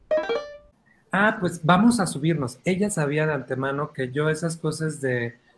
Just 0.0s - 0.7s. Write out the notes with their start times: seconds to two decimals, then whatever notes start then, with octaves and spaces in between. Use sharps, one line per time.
0.11 D#5
0.17 E4
0.23 G4
0.29 A#4
0.35 D5